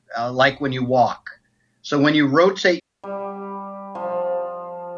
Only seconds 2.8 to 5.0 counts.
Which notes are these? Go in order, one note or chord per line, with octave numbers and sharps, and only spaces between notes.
G3
F3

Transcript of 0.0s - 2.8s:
uh, like when you walk. So when you rotate